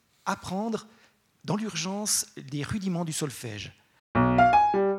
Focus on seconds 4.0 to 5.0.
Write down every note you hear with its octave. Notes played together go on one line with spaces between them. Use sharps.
B1
F5
G#5
G3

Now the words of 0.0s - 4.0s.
apprendre dans l'urgence des rudiments du solfège.